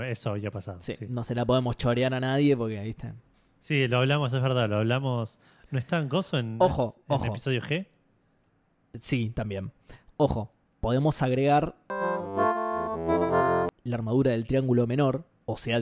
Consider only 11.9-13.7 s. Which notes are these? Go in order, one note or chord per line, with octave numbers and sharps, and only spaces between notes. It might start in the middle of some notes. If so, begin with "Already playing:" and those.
Already playing: G3 C5
F3
G2
A3 F4
A3
E2
E2
F2 E4
E4
C3
F4
F2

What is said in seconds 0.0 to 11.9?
eso había pasado. Sí, Sí. No se la podemos chorear a nadie porque, ¿viste? Sí, lo hablamos, es verdad, lo hablamos. ¿No está en Gozo en, Ojo, en ojo. episodio G? Sí, también. Ojo, podemos agregar